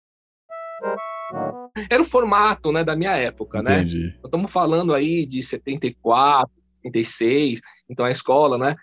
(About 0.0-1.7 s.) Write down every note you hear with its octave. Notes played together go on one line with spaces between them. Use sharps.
E5
G3 G#3 A#4 C5
E5 C#6
A2 D3 D#3 F#3 A#3 F#4
B3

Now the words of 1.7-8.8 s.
Era o formato, né, da minha época, né? Entendi. né? Estamos falando aí de 74, 86, então a escola, né?